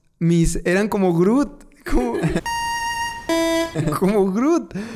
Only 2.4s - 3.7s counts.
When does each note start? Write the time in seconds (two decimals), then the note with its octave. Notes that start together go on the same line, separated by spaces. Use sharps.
2.46 A#5
3.29 E4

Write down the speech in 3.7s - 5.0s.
como Groot.